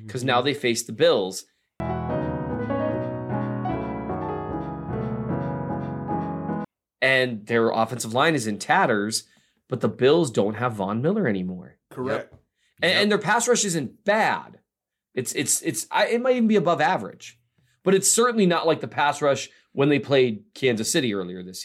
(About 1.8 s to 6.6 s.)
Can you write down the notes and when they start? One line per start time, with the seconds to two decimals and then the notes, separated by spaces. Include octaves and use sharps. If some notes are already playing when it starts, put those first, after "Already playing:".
Already playing: E2 B2 G#3 E4 E5
1.89 F#4 F#5
2.09 D#2 C#3 F#3 B3 D#4 D#5
2.49 A2 G#3 B3
2.59 B4
2.70 C#4 C#5
2.80 D#4 D#5
2.89 B2 F#3 C#4
3.29 B2 G#3 C#4
3.65 F#5
3.68 C#2 C#3 F#3 A3 E4 E5
4.09 F#2 D#3 F#3 F#4 F#5
4.22 A5
4.29 G#4 G#5
4.49 C#2 C#3 E3
4.88 C#2 B2 F#3 A3
5.29 F#2 C#3 E3 B3
5.68 F#2 C#3 E3 G#3 B3
6.08 F#2 E3 G#3 C#4 G#4 G#5
6.48 E3 G#3 B3